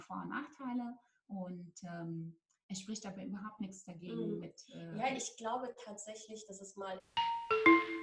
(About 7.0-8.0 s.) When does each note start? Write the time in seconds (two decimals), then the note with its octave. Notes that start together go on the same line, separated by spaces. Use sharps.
7.17 A#5
7.51 A4
7.66 E4